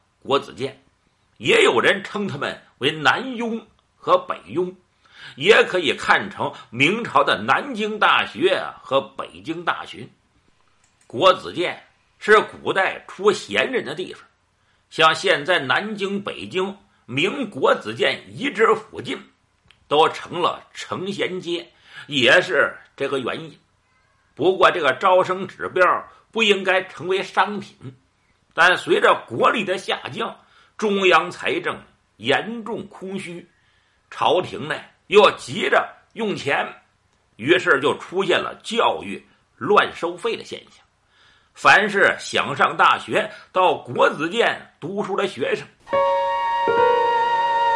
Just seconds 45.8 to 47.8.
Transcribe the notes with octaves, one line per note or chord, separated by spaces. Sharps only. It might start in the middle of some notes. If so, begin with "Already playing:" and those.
C#5 A#5
A#4
B4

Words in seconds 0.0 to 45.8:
国子监。也有人称他们为南雍和北雍，也可以看成明朝的南京大学和北京大学。国子监。是古代出贤人的地方，像现在南京、北京明国子监遗址附近，都成了成贤街，也是这个原因。不过，这个招生指标不应该成为商品。但随着国力的下降，中央财政严重空虚，朝廷呢又急着用钱，于是就出现了教育乱收费的现象。凡是想上大学、到国子监读书的学生，